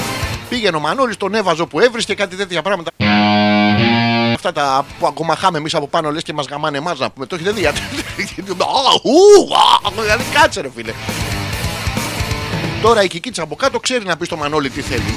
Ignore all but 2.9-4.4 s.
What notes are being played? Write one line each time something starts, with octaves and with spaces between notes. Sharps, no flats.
G#2
A#2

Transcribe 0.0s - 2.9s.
Πήγαινε ο Μανώλης, τον έβαζε που έβρισκε κάτι τέτοια πράγματα.